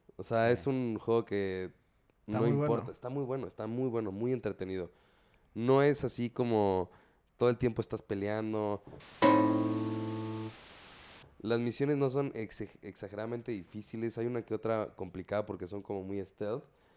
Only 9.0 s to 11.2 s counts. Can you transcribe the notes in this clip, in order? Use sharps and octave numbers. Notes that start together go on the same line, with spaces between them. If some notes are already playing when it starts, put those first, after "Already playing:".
A2 C4 D#4 C5 C#5 B5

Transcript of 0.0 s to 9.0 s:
O sea, es un juego que Está no importa. bueno. Está muy bueno, está muy bueno, muy entretenido. No es así como todo el tiempo estás peleando.